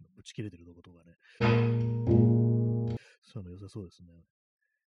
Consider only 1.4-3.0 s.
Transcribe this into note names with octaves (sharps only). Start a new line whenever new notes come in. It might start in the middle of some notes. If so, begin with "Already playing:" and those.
Already playing: A#2 G#3 A#4
A#2 G#3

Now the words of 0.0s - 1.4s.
ぶち切れてるとことかね。